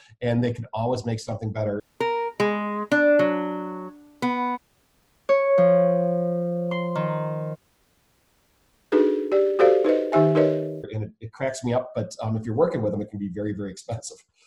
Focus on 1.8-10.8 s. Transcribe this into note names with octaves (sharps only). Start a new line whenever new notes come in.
A#4
G#3
D4
F#3
B3
C#5
F3
C6
D#3
D4 D#4 F#4 G#4 A4 B4
G4 D5
F#4 G4 A4 C5 D5 F5
D#4 B4 C5 D#5
D#3 D#4 G4 E5 G#5
D#4 G4 A#4 B4 C#5 D#5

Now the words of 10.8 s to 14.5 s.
And it, it cracks me up. But um, if you're working with them, it can be very very expensive.